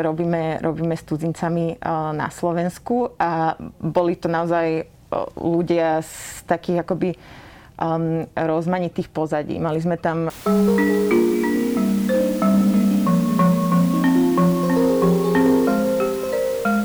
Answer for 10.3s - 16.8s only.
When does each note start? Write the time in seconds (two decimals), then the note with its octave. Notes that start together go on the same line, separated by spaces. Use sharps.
10.46 G3 G#4
10.68 A#4
10.78 D4
10.90 G#4
11.11 A#3 F4
11.33 A#3
11.44 D4
11.54 C4
11.76 G3 A#3
11.98 A#3
12.09 D#4 C5
12.20 D4
12.42 G3 C4
12.53 A#3
12.58 G#3
12.74 G3 A#3
12.91 D4
13.07 F3 A#3
13.28 G#3
13.39 F3
13.50 A#3
13.72 F3 C4
13.94 D#4
14.04 C4
14.15 F4
14.37 F3
14.63 C5
14.70 C4
14.76 A#4
14.89 G#4
15.02 F3 G4
15.24 G#4
15.35 C4
15.46 A#4
15.67 G#3 C5
16.00 G4
16.23 C5
16.33 A#4 D5
16.65 G#3